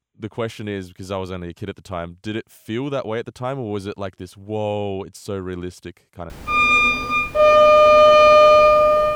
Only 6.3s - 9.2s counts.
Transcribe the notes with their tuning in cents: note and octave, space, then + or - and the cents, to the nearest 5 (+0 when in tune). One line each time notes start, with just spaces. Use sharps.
D6 +45
D#5 -45